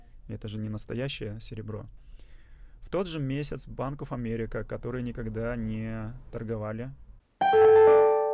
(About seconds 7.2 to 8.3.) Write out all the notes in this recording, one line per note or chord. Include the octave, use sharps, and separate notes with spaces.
G5
A4
G5
A5
D5